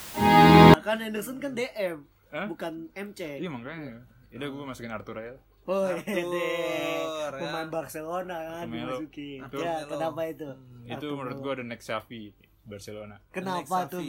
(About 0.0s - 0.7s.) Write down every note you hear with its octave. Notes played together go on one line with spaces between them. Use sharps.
E2 B2 G#3 D#4 G#4